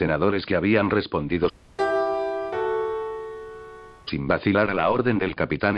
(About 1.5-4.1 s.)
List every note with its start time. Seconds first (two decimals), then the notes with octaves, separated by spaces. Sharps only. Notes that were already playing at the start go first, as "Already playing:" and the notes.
1.79 E4 G4
2.52 F#4 A4